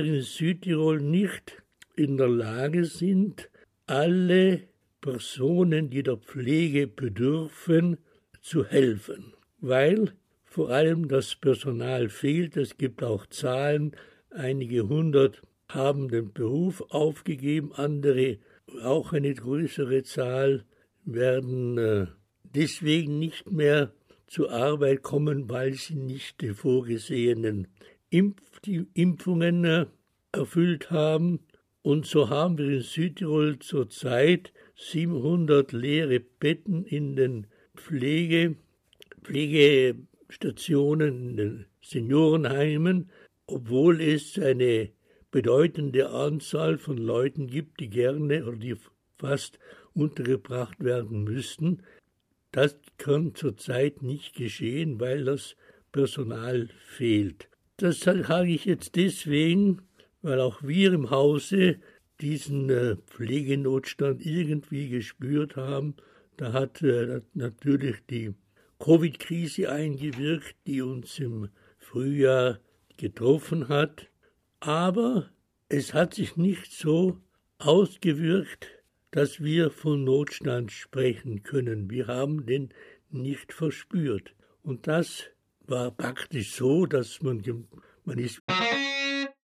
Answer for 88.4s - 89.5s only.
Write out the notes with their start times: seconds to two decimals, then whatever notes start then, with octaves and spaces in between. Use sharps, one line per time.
88.50 F#3
88.61 A#3
88.72 C#4